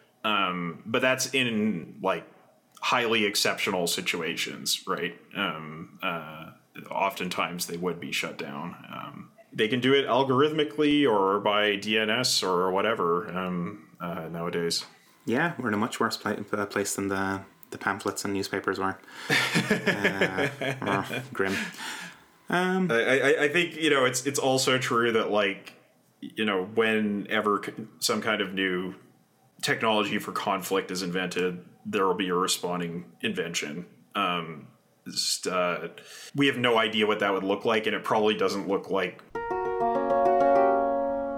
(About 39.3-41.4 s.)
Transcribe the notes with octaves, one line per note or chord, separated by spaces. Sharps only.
A#4
F#4
A#4
A#3
C#4
C#4
F#4
C#4
G4